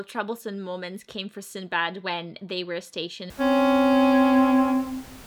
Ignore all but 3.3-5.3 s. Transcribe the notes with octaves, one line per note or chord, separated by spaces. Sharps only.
C4 C#4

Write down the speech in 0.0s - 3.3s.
troublesome moments came for Sinbad when they were stationed